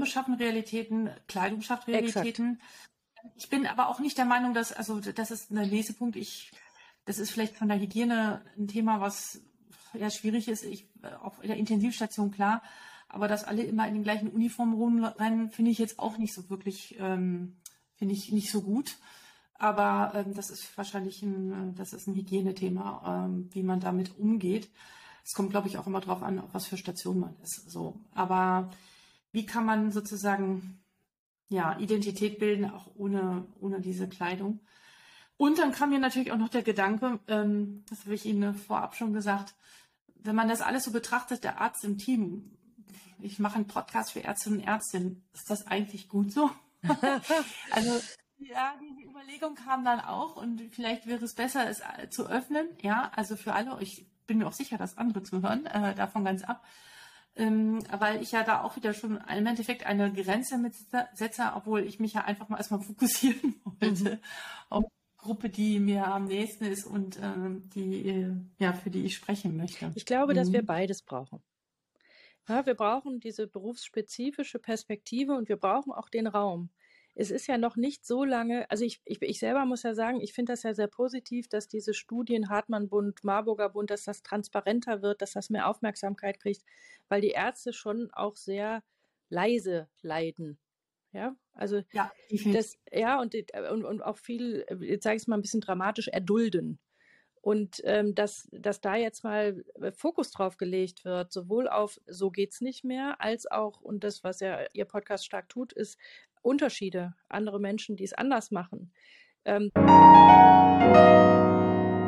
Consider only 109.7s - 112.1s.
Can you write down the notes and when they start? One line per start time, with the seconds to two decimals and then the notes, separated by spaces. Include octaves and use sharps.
109.76 F#2 D#3 G#3 C#4
109.88 A#5
110.02 A#5
110.14 G#5
110.28 F#5
110.80 G#2 F#3 B3 F5
110.94 D#5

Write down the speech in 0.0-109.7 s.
schaffen Realitäten, Kleidung schafft Realitäten. Exakt. Ich bin aber auch nicht der Meinung, dass, also das ist ein Lesepunkt, ich, das ist vielleicht von der Hygiene ein Thema, was ja schwierig ist. Ich, auf der Intensivstation klar. Aber dass alle immer in den gleichen Uniformen rumrennen, finde ich jetzt auch nicht so wirklich, ähm, finde ich nicht so gut. Aber ähm, das ist wahrscheinlich ein, das ist ein Hygienethema, ähm, wie man damit umgeht. Es kommt, glaube ich, auch immer drauf an, auf was für Station man ist. So, aber wie kann man sozusagen ja Identität bilden, auch ohne ohne diese Kleidung? Und dann kam mir natürlich auch noch der Gedanke, ähm, das habe ich Ihnen vorab schon gesagt, wenn man das alles so betrachtet, der Arzt im Team, ich mache einen Podcast für Ärztinnen und Ärztinnen. Ist das eigentlich gut so? also ja, die Überlegung kam dann auch und vielleicht wäre es besser, es zu öffnen. Ja, also für alle. Ich bin mir auch sicher, dass andere zuhören, äh, davon ganz ab. Ähm, weil ich ja da auch wieder schon im Endeffekt eine Grenze mitsetze, obwohl ich mich ja einfach mal erstmal fokussieren wollte mhm. auf die Gruppe, die mir am nächsten ist und ähm, die, äh, ja, für die ich sprechen möchte. Ich glaube, mhm. dass wir beides brauchen. Ja, wir brauchen diese berufsspezifische Perspektive und wir brauchen auch den Raum. Es ist ja noch nicht so lange, also ich, ich, ich selber muss ja sagen, ich finde das ja sehr positiv, dass diese Studien Hartmann-Bund, Marburger Bund, dass das transparenter wird, dass das mehr Aufmerksamkeit kriegt, weil die Ärzte schon auch sehr leise leiden. Ja, also ja, das, ja, und, und, und auch viel, jetzt sage ich es mal ein bisschen dramatisch, erdulden. Und ähm, dass, dass da jetzt mal äh, Fokus drauf gelegt wird, sowohl auf so geht's nicht mehr, als auch, und das, was ja Ihr Podcast stark tut, ist Unterschiede, andere Menschen, die es anders machen. Ähm,